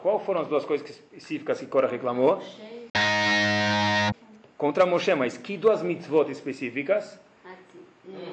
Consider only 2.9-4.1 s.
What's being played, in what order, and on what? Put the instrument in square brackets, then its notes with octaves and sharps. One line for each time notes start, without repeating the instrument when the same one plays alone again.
[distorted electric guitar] G#2 D#4